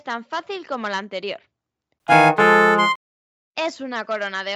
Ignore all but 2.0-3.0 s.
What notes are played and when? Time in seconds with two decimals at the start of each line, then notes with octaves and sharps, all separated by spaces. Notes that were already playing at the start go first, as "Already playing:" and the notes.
2.09 D#3 E3 F5 G#5
2.38 F3 G#3 A4
2.78 C6